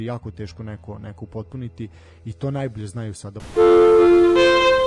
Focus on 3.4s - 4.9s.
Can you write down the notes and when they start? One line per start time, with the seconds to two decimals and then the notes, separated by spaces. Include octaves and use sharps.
3.56 F4 A4
3.97 F4
4.36 C5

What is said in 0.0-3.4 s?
jako teško neko, neko upotpuniti i to najbolje znaju sada